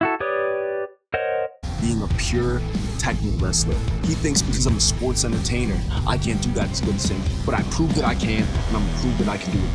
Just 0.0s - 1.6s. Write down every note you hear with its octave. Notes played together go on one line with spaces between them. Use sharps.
E4 F#4 A4
G4 B4 C#5 D5 D#6
A#4 C5 C#5 D#5 F#5